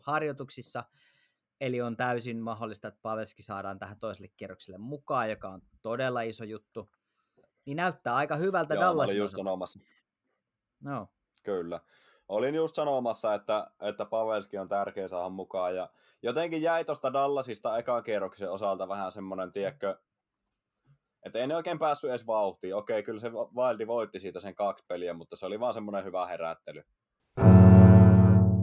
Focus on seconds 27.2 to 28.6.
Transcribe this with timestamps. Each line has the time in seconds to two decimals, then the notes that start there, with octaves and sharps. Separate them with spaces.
27.37 F#2 A2